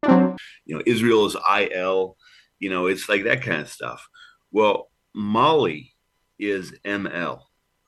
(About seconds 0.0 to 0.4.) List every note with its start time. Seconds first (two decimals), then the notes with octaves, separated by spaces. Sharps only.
0.03 D4
0.06 D#3
0.08 C4
0.11 F#3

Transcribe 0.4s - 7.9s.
You know Israel is IL. You know it's like that kind of stuff. Well, Mali is ML,